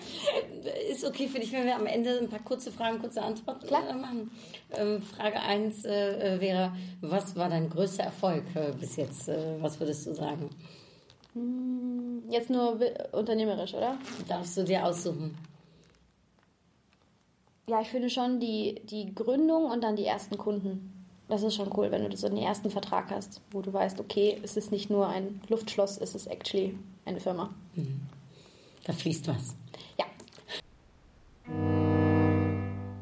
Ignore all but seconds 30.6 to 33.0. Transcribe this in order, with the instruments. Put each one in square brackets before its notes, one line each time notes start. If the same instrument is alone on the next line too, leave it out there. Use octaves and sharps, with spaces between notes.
[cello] G2 B3 [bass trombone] D#3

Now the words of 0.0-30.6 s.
ist okay für dich, wenn wir am Ende ein paar kurze Fragen, kurze Antworten Klar. äh, machen? Ähm, Frage 1 äh, äh, wäre, was war dein größter Erfolg äh, bis jetzt? Äh, was würdest du sagen? Jetzt nur unternehmerisch, oder? Darfst du dir aussuchen? Ja, ich finde schon die, die Gründung und dann die ersten Kunden. Das ist schon cool, wenn du so einen ersten Vertrag hast, wo du weißt, okay, es ist nicht nur ein Luftschloss, es ist actually eine Firma. Da fließt was. Ja.